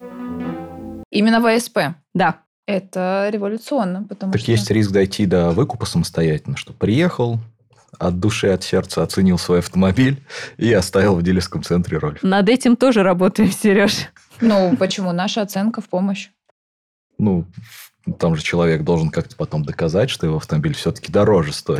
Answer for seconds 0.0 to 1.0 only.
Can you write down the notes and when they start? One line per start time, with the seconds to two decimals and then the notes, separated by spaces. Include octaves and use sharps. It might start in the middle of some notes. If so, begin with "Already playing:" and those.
Already playing: C2 F#3 B3
0.11 F#3
0.19 B3
0.28 F2
0.40 B3
0.44 E3 C4
0.61 E3
0.78 A1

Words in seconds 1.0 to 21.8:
Именно в АСП? Да. Это революционно, потому так что... есть риск дойти до выкупа самостоятельно, что приехал, от души, от сердца оценил свой автомобиль и оставил в дилерском центре роль. Над этим тоже работаем, Сереж. Ну, почему? Наша оценка в помощь. Ну, там же человек должен как-то потом доказать, что его автомобиль все-таки дороже стоит.